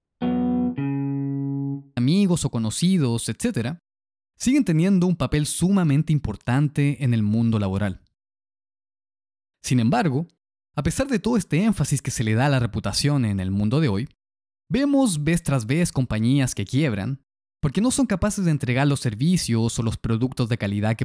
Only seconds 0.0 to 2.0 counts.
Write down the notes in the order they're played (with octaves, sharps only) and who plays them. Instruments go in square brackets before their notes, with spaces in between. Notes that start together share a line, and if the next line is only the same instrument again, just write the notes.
[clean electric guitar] E2 F#3 B3
C#3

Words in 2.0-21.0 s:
amigos o conocidos, etc., siguen teniendo un papel sumamente importante en el mundo laboral. Sin embargo, a pesar de todo este énfasis que se le da a la reputación en el mundo de hoy, vemos vez tras vez compañías que quiebran porque no son capaces de entregar los servicios o los productos de calidad que